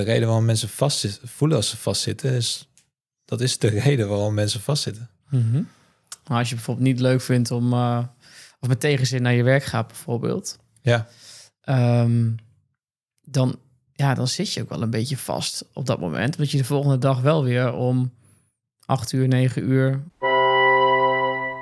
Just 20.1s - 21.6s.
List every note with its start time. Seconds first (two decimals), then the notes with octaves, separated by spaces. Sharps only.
20.22 C3 B5